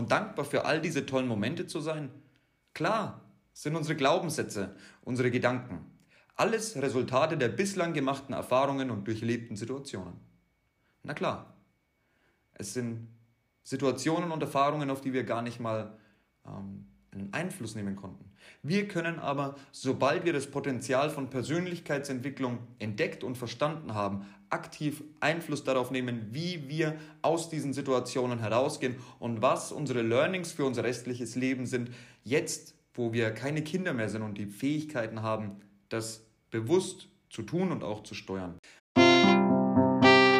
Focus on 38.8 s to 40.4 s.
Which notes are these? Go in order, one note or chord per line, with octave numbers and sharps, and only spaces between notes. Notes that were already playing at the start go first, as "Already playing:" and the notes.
C3 F4
G3
C3
C3
C3 G4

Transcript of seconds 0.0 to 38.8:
und dankbar für all diese tollen Momente zu sein? Klar, sind unsere Glaubenssätze, unsere Gedanken. Alles Resultate der bislang gemachten Erfahrungen und durchlebten Situationen. Na klar, es sind Situationen und Erfahrungen, auf die wir gar nicht mal ähm, einen Einfluss nehmen konnten. Wir können aber, sobald wir das Potenzial von Persönlichkeitsentwicklung entdeckt und verstanden haben, aktiv Einfluss darauf nehmen, wie wir aus diesen Situationen herausgehen und was unsere Learnings für unser restliches Leben sind, jetzt, wo wir keine Kinder mehr sind und die Fähigkeiten haben, das bewusst zu tun und auch zu steuern.